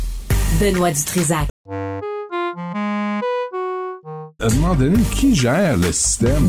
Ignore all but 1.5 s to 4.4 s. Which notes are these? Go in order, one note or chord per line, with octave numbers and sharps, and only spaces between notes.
G2
G#4
F4
F3
G#3
B4
F#4
D#3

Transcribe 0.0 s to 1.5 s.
Benoît Dutrisac.